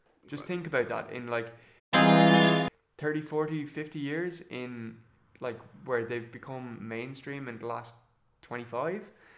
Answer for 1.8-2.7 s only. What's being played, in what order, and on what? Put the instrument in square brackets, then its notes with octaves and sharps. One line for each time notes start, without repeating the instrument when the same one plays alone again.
[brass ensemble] E3 G#3 [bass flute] G3 [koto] C4 D#4 G#4 [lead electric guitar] F4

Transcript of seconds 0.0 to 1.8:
Just think about that in like